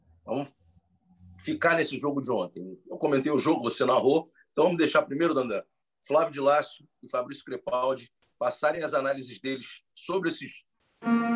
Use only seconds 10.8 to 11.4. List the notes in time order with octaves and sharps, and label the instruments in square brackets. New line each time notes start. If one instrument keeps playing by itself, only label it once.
[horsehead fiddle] A#3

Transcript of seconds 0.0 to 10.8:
Vamos ficar nesse jogo de ontem. Eu comentei o jogo, você narrou, então vamos deixar primeiro, Dandan, Flávio de Lácio e Fabrício Crepaldi passarem as análises deles sobre, esses,